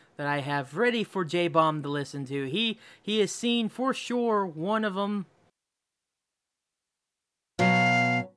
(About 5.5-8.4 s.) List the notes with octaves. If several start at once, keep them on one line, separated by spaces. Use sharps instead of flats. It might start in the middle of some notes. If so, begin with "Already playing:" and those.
B2 F#3 F5